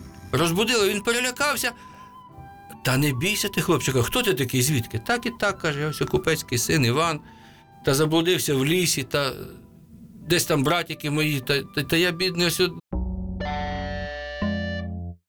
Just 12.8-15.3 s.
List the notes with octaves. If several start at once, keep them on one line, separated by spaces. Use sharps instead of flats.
F1 B1 F#3
D5 F#5
F2 G#3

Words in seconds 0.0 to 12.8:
Розбудили, він перелякався. Та не бійся ти, хлопчика, хто ти такий, звідки? Так і так, каже, я ось купецький син Іван, та заблудився в лісі, та десь там братики мої, та, та, та я бідний ось